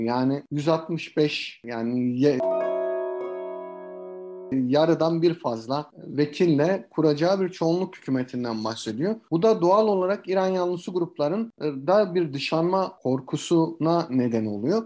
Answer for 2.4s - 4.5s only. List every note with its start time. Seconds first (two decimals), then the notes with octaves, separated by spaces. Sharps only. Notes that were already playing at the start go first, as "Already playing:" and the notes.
Already playing: F#3 C#4 E4
2.51 D#5
2.60 C#5
3.21 C#5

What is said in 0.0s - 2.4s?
Yani 165 yani